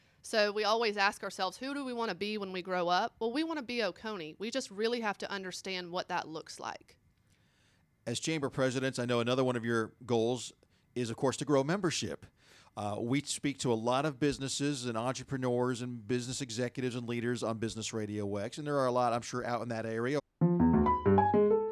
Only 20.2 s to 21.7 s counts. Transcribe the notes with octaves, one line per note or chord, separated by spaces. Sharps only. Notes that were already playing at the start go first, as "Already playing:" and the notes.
F3
E2
D2
B5
G2
G#5
G#3
A4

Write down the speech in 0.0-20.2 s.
So we always ask ourselves, who do we want to be when we grow up? Well, we want to be Oconee. We just really have to understand what that looks like. As chamber presidents, I know another one of your goals is, of course, to grow membership. Uh, we speak to a lot of businesses and entrepreneurs and business executives and leaders on Business Radio X, and there are a lot, I'm sure, out in that area,